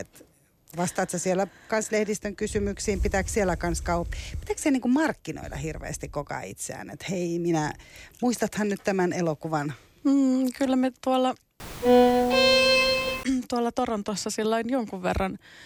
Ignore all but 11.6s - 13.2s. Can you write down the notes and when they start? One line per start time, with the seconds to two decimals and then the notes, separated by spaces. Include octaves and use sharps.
11.84 B3
12.32 C5